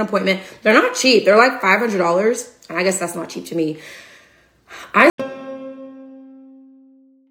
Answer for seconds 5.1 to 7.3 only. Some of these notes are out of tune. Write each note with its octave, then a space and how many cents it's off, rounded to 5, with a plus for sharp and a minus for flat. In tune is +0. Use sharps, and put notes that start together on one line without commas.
C4 +30 C5 +45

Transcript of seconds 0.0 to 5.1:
appointment. They're not cheap. They're like $500. And I guess that's not cheap to me. I